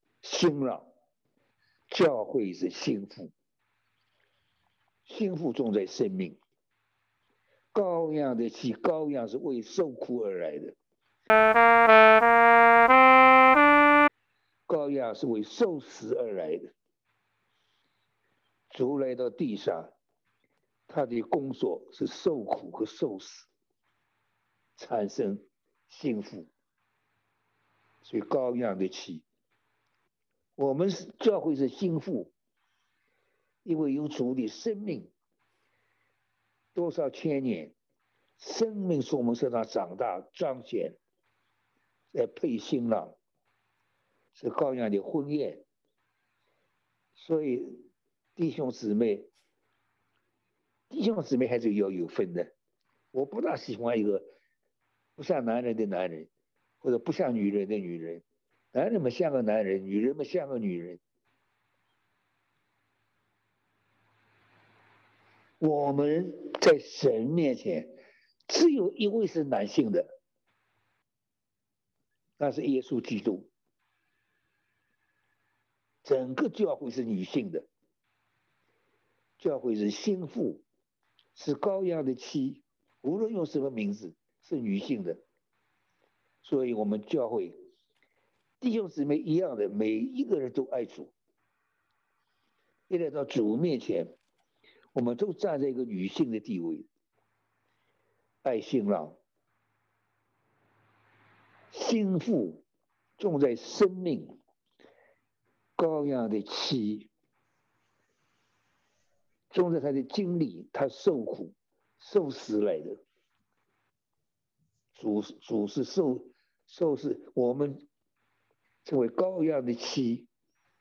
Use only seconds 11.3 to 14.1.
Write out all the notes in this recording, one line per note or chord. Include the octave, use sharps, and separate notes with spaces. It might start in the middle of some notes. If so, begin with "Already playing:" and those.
Already playing: A3
A#3
A3
A#3
C4
D4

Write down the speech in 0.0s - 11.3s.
新郎，教会是心腹，心腹重在生命。羔羊的妻，羔羊是为受苦而来的，